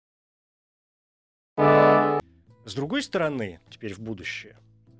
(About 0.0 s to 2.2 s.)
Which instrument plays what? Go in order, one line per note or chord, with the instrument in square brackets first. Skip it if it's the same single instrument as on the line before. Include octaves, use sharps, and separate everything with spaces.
[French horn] D3 [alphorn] G#3 [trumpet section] B3 D5 E5